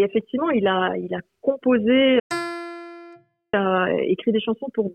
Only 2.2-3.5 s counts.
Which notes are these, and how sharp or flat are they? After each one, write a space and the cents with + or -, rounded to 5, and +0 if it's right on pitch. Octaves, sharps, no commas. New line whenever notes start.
F4 -35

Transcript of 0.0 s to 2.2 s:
et, effectivement, il a, il a composé,